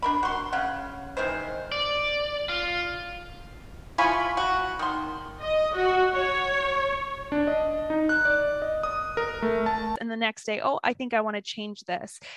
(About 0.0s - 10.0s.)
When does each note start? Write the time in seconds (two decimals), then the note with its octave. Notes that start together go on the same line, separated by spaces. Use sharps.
0.02 D4 A#4 B5
0.23 F#4 C6
0.53 C#3 F#5
1.17 D#3 E3 G#3 C5
1.72 D5
2.49 F4
3.98 F3 E4 F4 G#5 B5 C#6
4.37 F#4
4.79 D#3 C6
5.41 D#5
5.75 F#4
6.14 C#5
7.32 D4
7.47 D#5
7.90 D#4
8.09 F#6
8.25 D5
8.62 D#5
8.83 D#6
9.17 A#4
9.42 A3
9.66 A5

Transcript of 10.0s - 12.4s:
And the next day, oh, I think I want to change this.